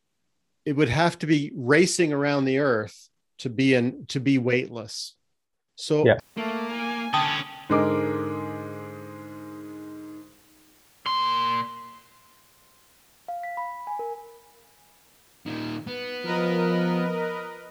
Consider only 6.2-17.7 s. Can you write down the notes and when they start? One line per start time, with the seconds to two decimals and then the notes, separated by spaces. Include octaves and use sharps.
6.37 A3 A#3
6.73 G#5
7.14 D3 C#4 G5 A5 D#6
7.69 G#2 D3 G#3 A#4 D6
11.06 A#2 C6
13.28 F5
13.43 B6
13.57 B5
13.87 G#5
13.99 A#4
15.46 A#2 D#3
15.87 B3
16.25 F3 A#4 B4 D#5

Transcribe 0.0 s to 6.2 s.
it would have to be racing around the earth to be in to be weightless so Yeah.